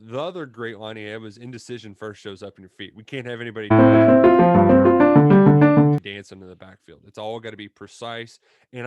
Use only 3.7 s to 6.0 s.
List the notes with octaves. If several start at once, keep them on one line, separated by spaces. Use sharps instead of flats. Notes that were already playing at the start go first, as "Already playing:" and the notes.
Already playing: A2
C4
E4
C4
F4
F3
G2
C4
F4
D4
D3
G3
D3
D4
D3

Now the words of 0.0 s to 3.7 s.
the other great line he had was indecision first shows up in your feet. We can't have anybody